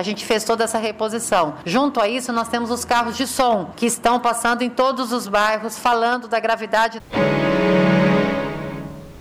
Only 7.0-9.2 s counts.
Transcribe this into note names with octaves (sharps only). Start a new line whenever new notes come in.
D3 E3 F#3 G#3 C#4 D#4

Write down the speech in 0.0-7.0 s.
gente fez toda essa reposição. Junto a isso, nós temos os carros de som que estão passando em todos os bairros, falando da gravidade